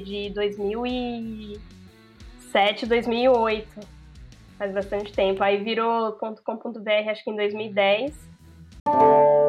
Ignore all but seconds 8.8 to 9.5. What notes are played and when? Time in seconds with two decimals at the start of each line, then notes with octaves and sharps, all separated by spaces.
8.86 D4
8.93 C3
9.00 D3